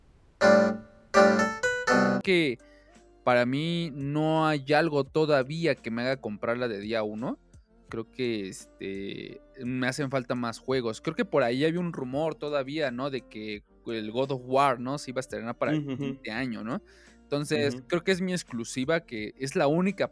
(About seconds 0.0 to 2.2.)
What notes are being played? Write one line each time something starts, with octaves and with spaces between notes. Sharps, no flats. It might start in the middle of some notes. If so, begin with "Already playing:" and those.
A2 G3 D4 F4
A2 G3 D4 F4 G4
A4
B4
C2 B2 B3 A4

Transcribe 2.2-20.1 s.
que para mí no hay algo todavía que me haga comprarla de día 1. Creo que este, me hacen falta más juegos. Creo que por ahí había un rumor todavía, ¿no? De que el God of War, ¿no? Se iba a estrenar para el siguiente año, ¿no? Entonces, creo que es mi exclusiva, que es la única